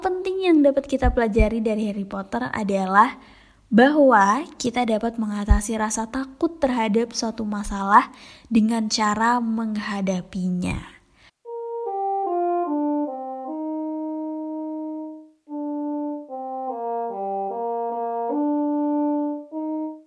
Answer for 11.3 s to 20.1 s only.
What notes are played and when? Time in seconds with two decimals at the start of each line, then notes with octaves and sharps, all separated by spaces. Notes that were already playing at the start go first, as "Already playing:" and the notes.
11.46 A#4
11.86 G4
12.26 F4
12.67 D4
13.07 C4
13.48 D#4
15.49 D4
16.30 C4
16.69 A#3
17.10 G3
17.51 A#3
17.92 A#3
18.31 D4
19.52 D#4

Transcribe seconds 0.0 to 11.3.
penting yang dapat kita pelajari dari Harry Potter adalah bahwa kita dapat mengatasi rasa takut terhadap suatu masalah dengan cara menghadapinya.